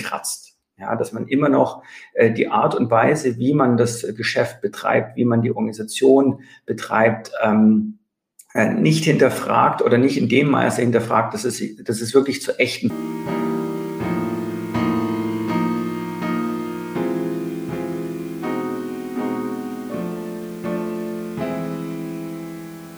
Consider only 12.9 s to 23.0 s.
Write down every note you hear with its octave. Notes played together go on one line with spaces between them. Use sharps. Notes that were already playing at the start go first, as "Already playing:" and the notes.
Already playing: E3 G3 A#3 D#4
E3 G3 A#3 D#4
A2 F3 A#3 D#4
A2 F3 A#3 D#4
F3 A#3 D#4
F3 A#3 D#4
E3 G#3 C4 F4
E3 G#3 C4 F4
B2 G#3 C4 D#4 F#4
B2 G#3 C4 D#4 F#4
F3 A3 D4
F3 A3 D4
E3 G#3 C4 E4